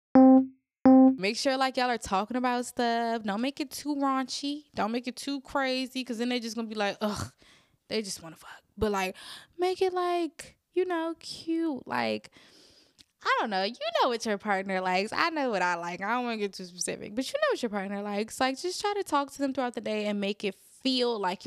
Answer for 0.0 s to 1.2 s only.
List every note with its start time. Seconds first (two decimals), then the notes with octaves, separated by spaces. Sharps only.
0.15 C4
0.85 C4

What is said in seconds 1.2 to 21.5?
Make sure like y'all are talking about stuff. Don't make it too raunchy. Don't make it too crazy because then they're just gonna be like, ugh, they just wanna fuck. But like make it like, you know, cute. Like I don't know. You know what your partner likes. I know what I like. I don't want to get too specific, but you know what your partner likes. Like, just try to talk to them throughout the day and make it feel like